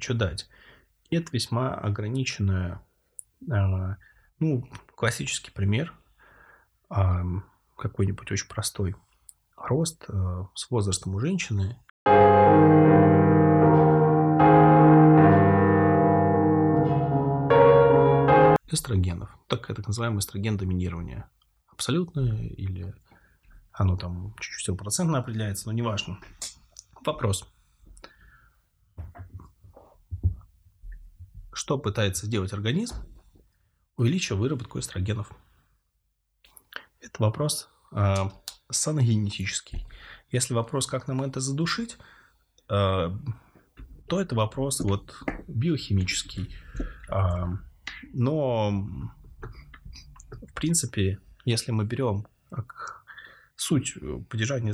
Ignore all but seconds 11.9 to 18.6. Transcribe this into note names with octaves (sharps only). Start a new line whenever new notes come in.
G2 G#4 C5
D#3
G2
D#3
D#2 G4 A#4
D#3
D#2 G#4 C5
D#3
G2
D#3
G2
D#3
C#2
C#3
C#2 A#4 C#5
C#3
D#2 G#4 C5